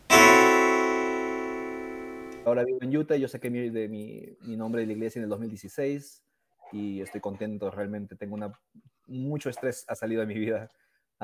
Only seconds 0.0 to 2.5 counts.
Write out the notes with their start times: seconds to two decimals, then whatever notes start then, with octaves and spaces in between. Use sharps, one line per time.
0.10 C4 E4 F#4 A4 C#5